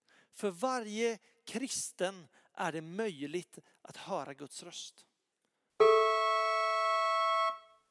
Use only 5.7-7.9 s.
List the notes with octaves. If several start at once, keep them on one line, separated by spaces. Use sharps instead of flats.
A4 E5 C#6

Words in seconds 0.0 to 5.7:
För varje kristen är det möjligt att höra Guds röst.